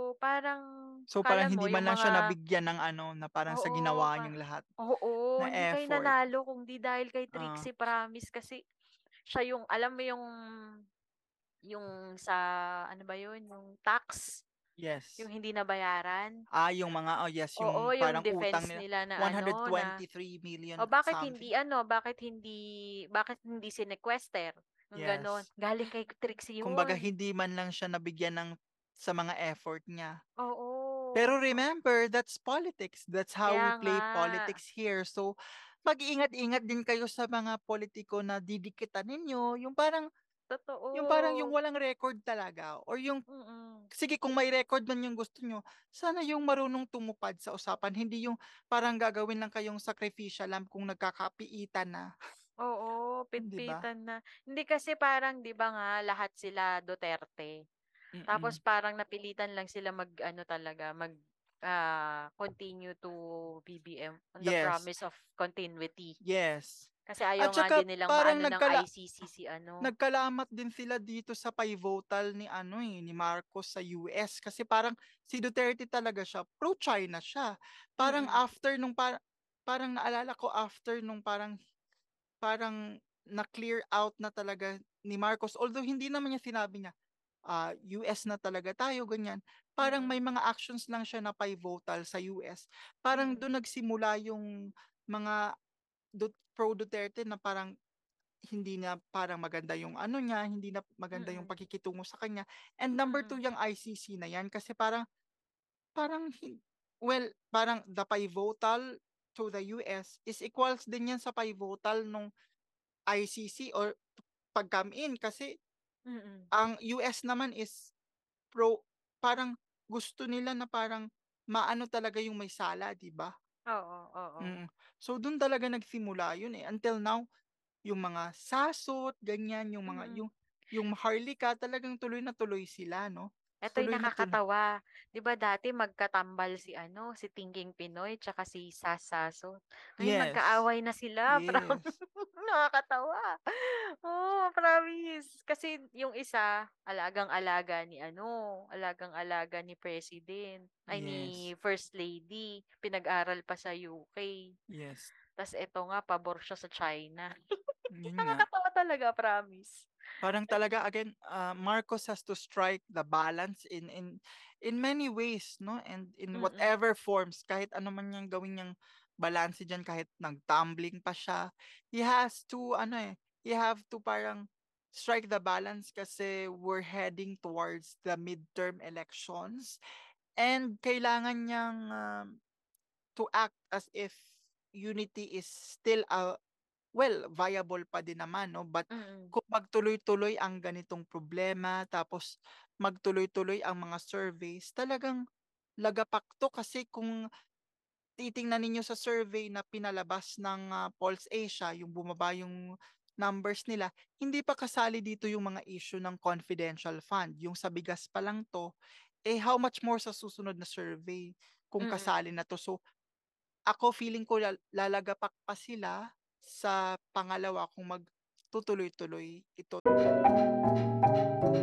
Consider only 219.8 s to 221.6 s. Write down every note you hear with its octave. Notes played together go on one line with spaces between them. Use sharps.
B2 G3 B4 D#5
C#5 E5
B2 G#3 D#5 G5
A#2 G3 E5 G#5
C#3 G3 D#5 G5
C#3 E3 G3 C#5 E5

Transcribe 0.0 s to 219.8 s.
parang So parang mo hindi man yung lang siya mga nabigyan ng ano, na parang sa Oo, ginawa pa- niyang lahat Oo, na hindi kayo effort. nanalo kung di dahil kay Ah, Trixie Promise kasi siya yung alam mo yung yung sa ano ba yun, yung tax, yes. yung hindi nabayaran. Ah, yung mga, oh yes, yung Oo, yung parang utang defense nila. nila na ano na 123 million o bakit something. hindi ano, bakit hindi bakit hindi sinequester? Yung ganon. Yes. Galing kay Trixie yun. Kumbaga, hindi man lang siya nabigyan ng sa mga effort niya. Oo. Pero remember, that's politics. That's how we Kaya play nga. politics here. So, mag-iingat-ingat din kayo sa mga politiko na didikitan ninyo. Yung parang, Totoo. yung parang yung walang record talaga. Or yung, Mm-mm. sige, kung may record man yung gusto nyo, sana yung marunong tumupad sa usapan. Hindi yung parang gagawin lang kayong sacrificial lamb kung nagkakapiitan na. Oo, pitpitan na. Hindi kasi parang 'di ba nga lahat sila Duterte. Tapos Mm-mm. parang napilitan lang sila mag ano talaga, mag ah, continue to BBM on the Yes. promise of continuity. Yes. Kasi ayaw At nga saka din nilang parang maano ng nagkala- ICC si ano. Nagkalamat din sila dito sa pivotal ni ano eh, ni Marcos sa US kasi parang si Duterte talaga siya, pro-China siya. Parang Mm-mm. after nung par- parang naalala ko after nung parang parang na-clear out na talaga ni Marcos although hindi naman niya sinabi niya ah, US na talaga tayo ganyan. Parang Mm-mm. may mga actions lang siya na pivotal sa US. Parang Mm-mm. doon nagsimula yung mga pro Duterte na parang hindi na parang maganda yung ano niya, hindi na maganda yung Mm-mm. pakikitungo sa kanya. And number two, yung ICC na yan kasi parang, parang, well, parang the pivotal to the US is equals din yan sa pivotal nung ICC or pag-come in kasi Mm-mm. ang US naman is pro, parang gusto nila na parang maano talaga yung may sala, di ba? Oo, oo. Mm. So doon talaga nagsimula yun eh. Until now, yung mga sasot, ganyan, yung mga Mm-mm. yung yung Maharlika talagang tuloy na tuloy sila, no? Eto'y Tuloy na tuloy. nakakatawa. 'Di ba dati magkatambal si ano, si Thinking Pinoy tsaka si Sasaso. Ngayon Yes. magkaaway na sila. Promise. Yes. Nakakatawa. Oh, promise. Kasi yung isa, alagang-alaga ni ano, alagang-alaga ni President, ay ni Yes. First Lady. Pinag-aral pa sa UK. Yes. Tapos eto nga, pabor siya sa China. Nakakatawa talaga, promise. Parang talaga again, uh, Marcos has to strike the balance in in in many ways, no? And in Mm-mm. whatever forms, kahit ano man yung gawin niyang balance diyan kahit nag-tumbling pa siya, he has to ano eh, he have to parang strike the balance kasi we're heading towards the midterm elections and kailangan niyang um, to act as if unity is still a well, viable pa din naman, no? But Mm-mm. kung magtuloy-tuloy ang ganitong problema, tapos magtuloy-tuloy ang mga surveys, talagang lagapak to kasi kung titingnan ninyo sa survey na pinalabas ng ah, Pulse Asia, yung bumaba yung numbers nila, hindi pa kasali dito yung mga issue ng confidential fund. Yung sa bigas pa lang to, eh how much more sa susunod na survey kung Mm-mm. kasali na to. So, ako feeling ko lal- lalagapak pa sila sa pangalawa kung magtutuloy-tuloy ito.